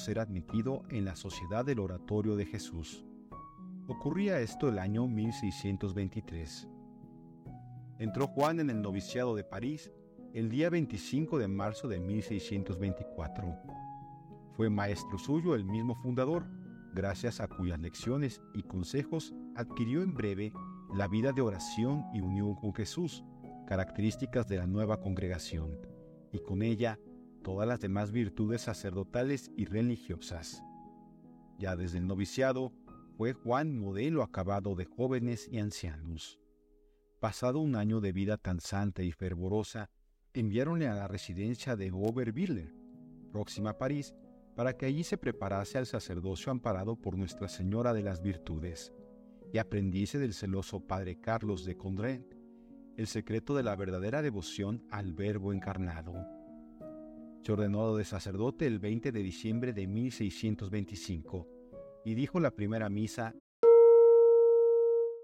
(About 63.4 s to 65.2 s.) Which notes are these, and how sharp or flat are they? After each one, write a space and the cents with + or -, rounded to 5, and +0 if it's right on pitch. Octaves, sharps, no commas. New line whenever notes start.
A#4 -5